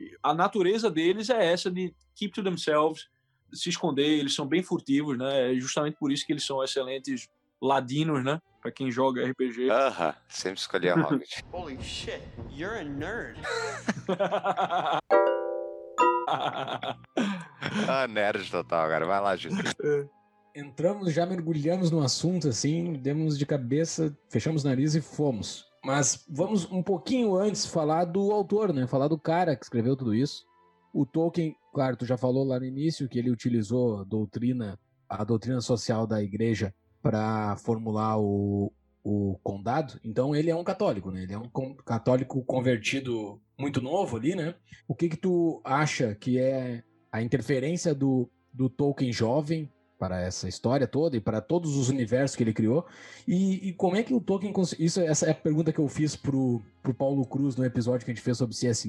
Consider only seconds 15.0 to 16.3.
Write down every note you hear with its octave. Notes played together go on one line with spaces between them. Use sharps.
F4 G#4 B4 D5 G5
C5
F4 B4 B5 D#6